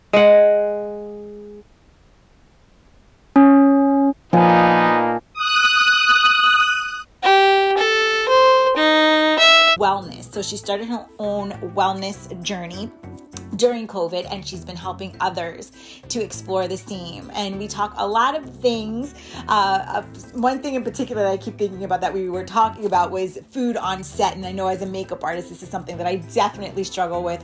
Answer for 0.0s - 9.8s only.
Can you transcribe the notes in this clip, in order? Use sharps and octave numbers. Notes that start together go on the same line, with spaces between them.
G#3 F#5
C#4
A#2 F3 A#3 B3 D#4 G#5 A5
D#6 F#6
G4
A4
C5
D#4
E5